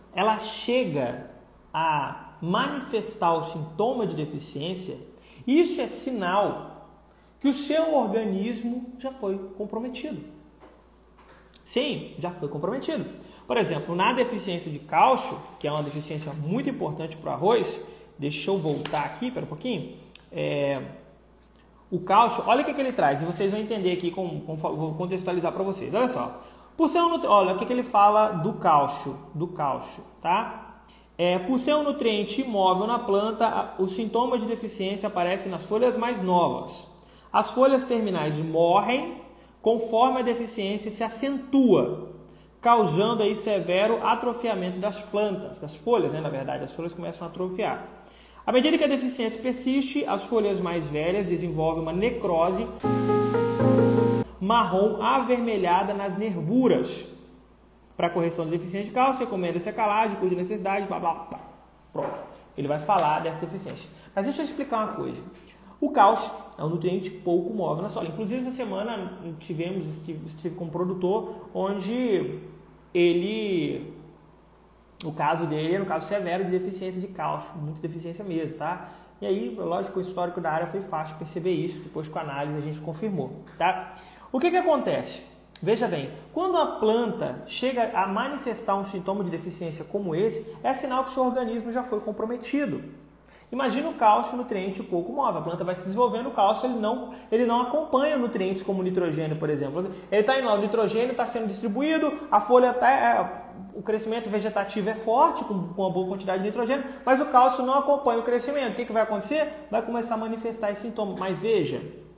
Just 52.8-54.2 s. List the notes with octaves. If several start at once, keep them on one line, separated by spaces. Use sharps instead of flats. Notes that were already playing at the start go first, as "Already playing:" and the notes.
A#2 G#3 C4 G#4
G#4
A#4
A#2 G#3 C4 C5
A#4
A#4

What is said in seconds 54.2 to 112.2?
marrom avermelhada nas nervuras. Para correção da deficiência de cálcio, recomenda-se a calagem, cuja necessidade, blá, blá, blá. Pronto. Ele vai falar dessa deficiência. Mas deixa eu explicar uma coisa. O cálcio é um nutriente pouco móvel na sola. Inclusive, essa semana tivemos, estive com um produtor onde ele, o caso dele era um caso severo de deficiência de cálcio, muita deficiência mesmo, tá? E aí, lógico, o histórico da área foi fácil perceber isso, depois com a análise a gente confirmou, tá? O que que acontece? Veja bem, quando a planta chega a manifestar um sintoma de deficiência como esse, é sinal que seu organismo já foi comprometido. Imagina o cálcio nutriente pouco móvel. A planta vai se desenvolvendo, o cálcio ele não, ele não acompanha nutrientes como nitrogênio, por exemplo. Ele está indo lá, o nitrogênio está sendo distribuído, a folha está. É, o crescimento vegetativo é forte, com, com uma boa quantidade de nitrogênio, mas o cálcio não acompanha o crescimento. O que, que vai acontecer? Vai começar a manifestar esse sintoma. Mas veja,